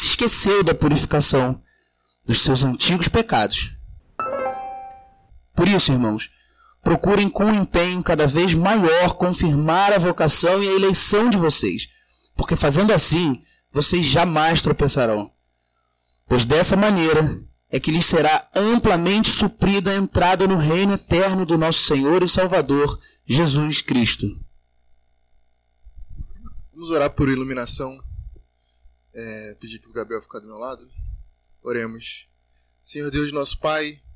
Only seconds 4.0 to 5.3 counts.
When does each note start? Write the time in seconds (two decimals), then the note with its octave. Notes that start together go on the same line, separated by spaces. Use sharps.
4.20 E6
4.26 C5
4.32 C#5
4.39 C5
4.45 G5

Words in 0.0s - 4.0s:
se esqueceu da purificação dos seus antigos pecados.